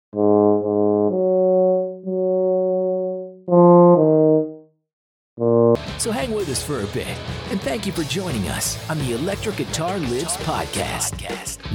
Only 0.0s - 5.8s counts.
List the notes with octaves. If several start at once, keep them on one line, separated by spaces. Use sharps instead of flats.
G#2
G#2
F#3
F#3
F3
D#3
A#2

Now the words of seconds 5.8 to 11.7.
So hang with us for a bit, and thank you for joining us on the Electric Guitar Lives podcast.